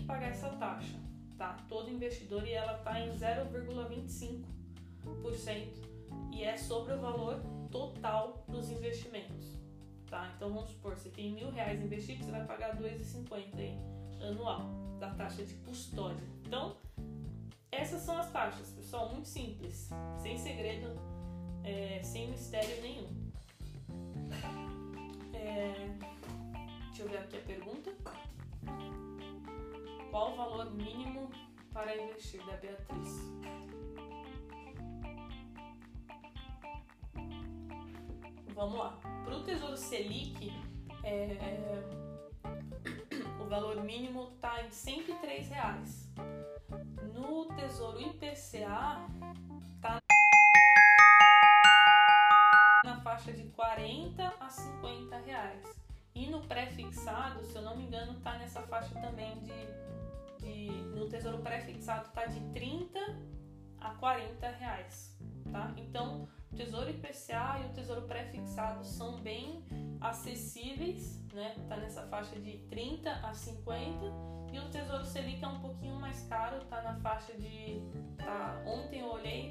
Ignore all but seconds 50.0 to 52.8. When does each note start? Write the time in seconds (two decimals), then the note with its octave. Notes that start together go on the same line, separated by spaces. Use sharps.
50.10 G#5 C7 D#7
50.33 G#5 C7 D#7
50.54 G#5 A#6 C#7
50.76 G#5 G#6 C7
50.99 D#6 A#6 C#7
51.20 G#5 C#7 F7
51.43 G#5
51.64 F#6 C#7 F7
51.87 G#5
52.08 G#5
52.31 D#6
52.53 F#6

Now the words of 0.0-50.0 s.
que pagar essa taxa, tá? Todo investidor e ela está em 0,25% e é sobre o valor total dos investimentos, tá? Então vamos supor, você tem mil reais investido, você vai pagar 2,50 anual da taxa de custódia. Então essas são as taxas, pessoal, muito simples, sem segredo, é, sem mistério nenhum. É... Deixa eu ver aqui a pergunta. Qual o valor mínimo para investir da Beatriz? Vamos lá. Para o Tesouro Selic, é... o valor mínimo está em 103 reais. No Tesouro IPCA, está